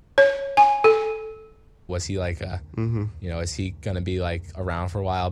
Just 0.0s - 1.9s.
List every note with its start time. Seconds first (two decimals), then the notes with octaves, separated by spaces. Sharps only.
0.18 C#5
0.57 G#5
0.84 A4